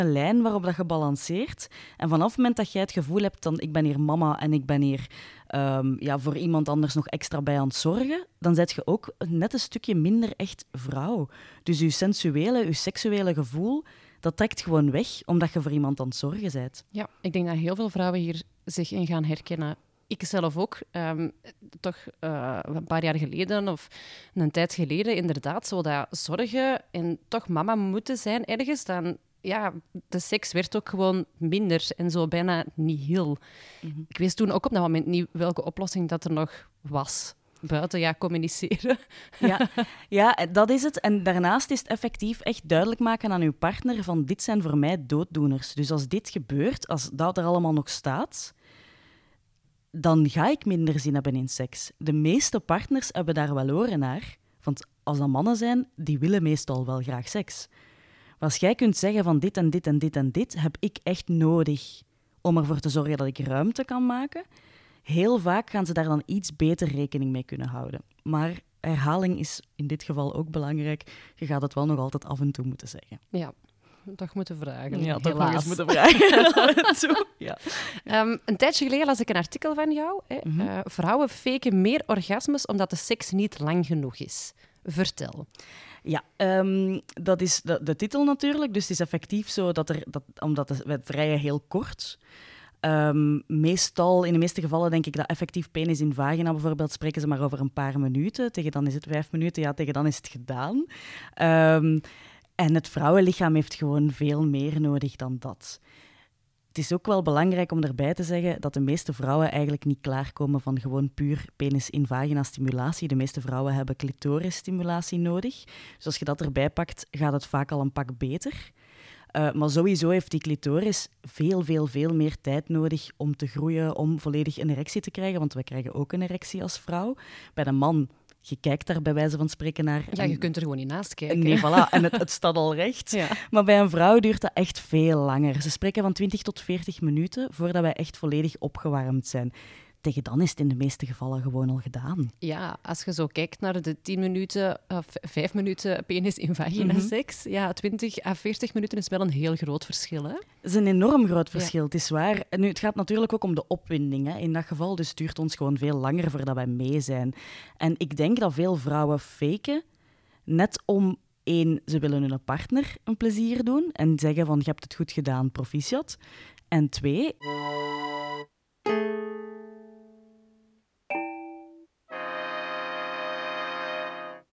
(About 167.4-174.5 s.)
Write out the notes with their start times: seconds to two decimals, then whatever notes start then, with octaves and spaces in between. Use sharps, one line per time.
167.42 D3 B5
168.86 A3 G#4
171.10 E4 D5 G5 D7 E7
172.11 C#3 F3 C4 D#4 D#5